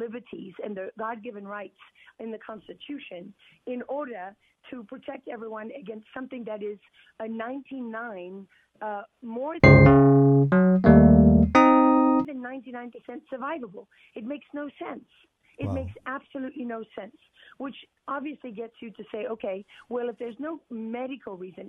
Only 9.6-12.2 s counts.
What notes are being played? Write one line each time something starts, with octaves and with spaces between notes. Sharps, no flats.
G1 C#2 C#3 C5 C7
C#3
F#3
D#2 G3 A3 A#3
C4 D#4 A#5 D#6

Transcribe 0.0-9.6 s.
liberties and the God given rights in the Constitution in order to protect everyone against something that is a 99, uh, more